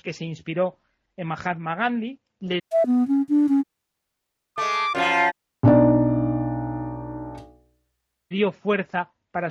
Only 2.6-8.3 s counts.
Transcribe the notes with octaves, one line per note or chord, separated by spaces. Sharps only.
E5
B3
C#4
D4
C#4
G#3 A3 D6
F#2 C#3 F3 F4
B1 D4 D#4 D5